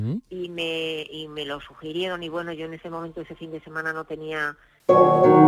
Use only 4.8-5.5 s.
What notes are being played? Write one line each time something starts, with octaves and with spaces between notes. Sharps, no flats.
D#2 D#3 F#3 C#5
D#3 F#3